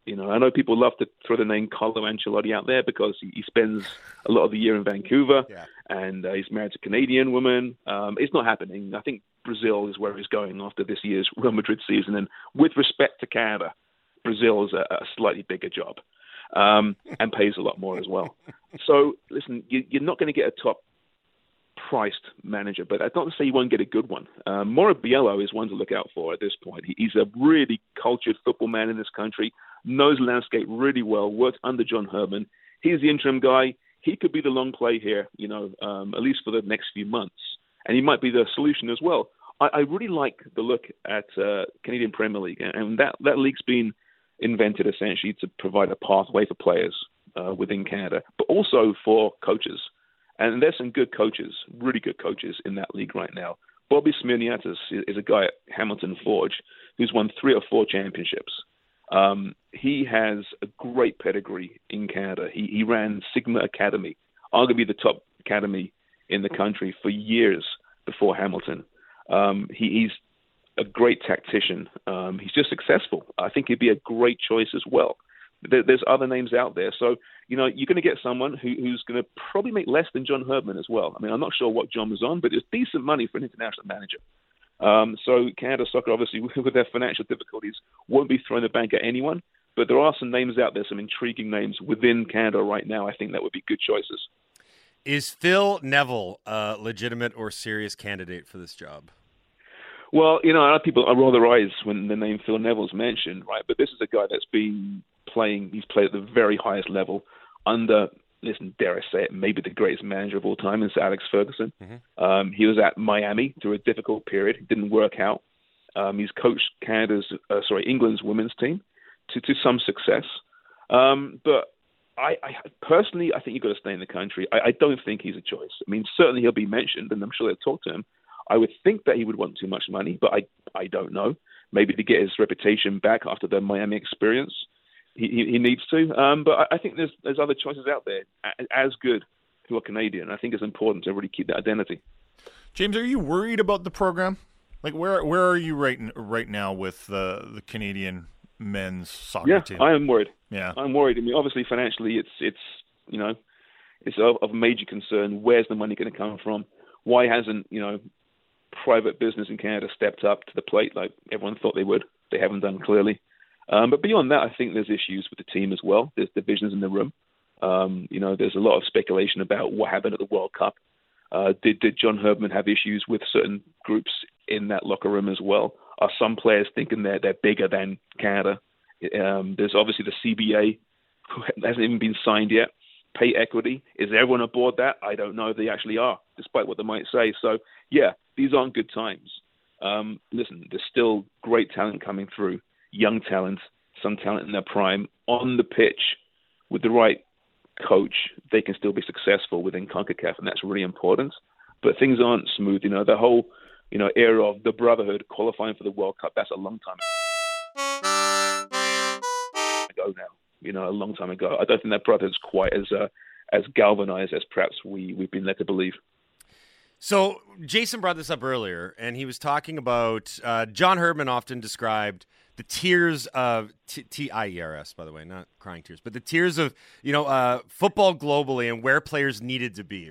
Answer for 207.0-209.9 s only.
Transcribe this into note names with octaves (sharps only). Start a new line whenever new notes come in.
E5
C#4
G3 D4 E6
G3 C4
B4
D#4 G4 A4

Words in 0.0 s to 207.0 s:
You know, I know people love to throw the name Carlo Ancelotti out there because he, spends a lot of the year in Vancouver, yeah. and uh, he's married to a Canadian woman. Um, it's not happening. I think Brazil is where he's going after this year's Real Madrid season. And with respect to Canada, Brazil is a, a slightly bigger job um, and pays a lot more as well. So listen, you, you're not going to get a top priced manager, but that's not to say you won't get a good one. Mauro Biello is one to look out for at this point. He, he's a really cultured football man in this country, knows the landscape really well, worked under John Herdman. He's the interim guy. He could be the long play here, you know, um, at least for the next few months. And he might be the solution as well. I, I really like the look at uh, Canadian Premier League, and that, that league's been invented essentially to provide a pathway for players uh, within Canada, but also for coaches. And there's some good coaches, really good coaches in that league right now. Bobby Smyrniotis is a guy at Hamilton Forge who's won three or four championships. Um, he has a great pedigree in Canada. He, he ran Sigma Academy, arguably the top academy in the country for years before Hamilton. Um, he, he's a great tactician. Um, he's just successful. I think he'd be a great choice as well there, there's other names out there. So, you know, you're going to get someone who, who's going to probably make less than John Herdman as well. I mean, I'm not sure what John was on, but it's decent money for an international manager. Um, so Canada Soccer, obviously, with their financial difficulties, won't be throwing the bank at anyone. But there are some names out there, some intriguing names within Canada right now. I think that would be good choices. Is Phil Neville a legitimate or serious candidate for this job? Well, you know, a lot of people roll their eyes when the name Phil Neville's mentioned, right? But this is a guy that's been playing. He's played at the very highest level under. Listen, dare I say it? Maybe the greatest manager of all time is Alex Ferguson. Mm-hmm. Um, he was at Miami through a difficult period. It didn't work out. Um, he's coached Canada's, uh, sorry, England's women's team to to some success. Um, but I, I, personally, I think you've got to stay in the country. I, I don't think he's a choice. I mean, certainly he'll be mentioned, and I'm sure they'll talk to him. I would think that he would want too much money, but I I don't know. Maybe to get his reputation back after the Miami experience, he, he, needs to. Um, but I, I think there's there's other choices out there as good who are Canadian. I think it's important to really keep that identity. James, are you worried about the program? Like where where are you right right now with the the Canadian men's soccer yeah, team? I am worried. Yeah, I'm worried. I mean, obviously financially, it's it's you know it's of, of major concern. Where's the money going to come from? Why hasn't you know private business in Canada stepped up to the plate like everyone thought they would. They haven't done clearly. Um, but beyond that, I think there's issues with the team as well. There's divisions in the room. Um, you know, there's a lot of speculation about what happened at the World Cup. Uh, did did John Herdman have issues with certain groups in that locker room as well? Are some players thinking they're they're bigger than Canada? Um, there's obviously the CBA, who hasn't even been signed yet. Pay equity is everyone aboard that? I don't know if they actually are, despite what they might say. So yeah, these aren't good times. Um, listen, there's still great talent coming through, young talent, some talent in their prime on the pitch with the right coach, they can still be successful within CONCACAF, and that's really important. But things aren't smooth. You know, the whole you know era of the brotherhood qualifying for the World Cup that's a long time